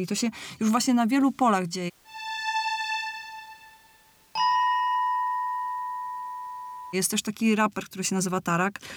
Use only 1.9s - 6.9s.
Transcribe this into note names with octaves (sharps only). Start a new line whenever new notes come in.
A5
A5 B5 A#6